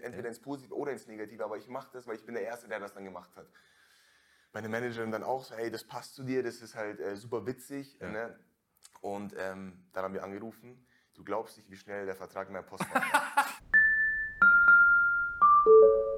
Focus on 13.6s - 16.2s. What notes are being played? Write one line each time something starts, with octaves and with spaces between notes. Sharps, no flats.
A6
F6
F6
D6
A4
C#5